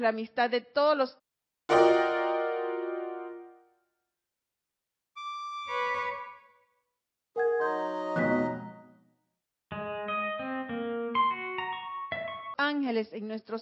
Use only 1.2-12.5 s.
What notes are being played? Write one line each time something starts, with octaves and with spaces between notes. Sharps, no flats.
F4 F#4 A#4 D5 D#5 G5
D6
B4 C#5
G#4 A#4 F#5 G#6
F#3 D#4 D#5 C6 G6
F2 G#2 B2 F#6 B6
G#3
D#5
C4
A#3
C6
F#4
A#5
C#6
E5
C#6